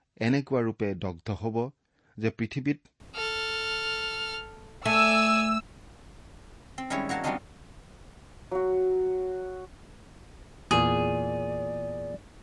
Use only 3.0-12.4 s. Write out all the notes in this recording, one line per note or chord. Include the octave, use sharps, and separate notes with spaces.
A4 F6
A3 D5 G#5 E6
C4
D#3 G3 G#3 C#4 E4 C#5
F#3 A#3 F#4 C#5 A5
G3 B3 C4 D4 D#4 F4
F#3 F#4
E2 A#2 G#4 D5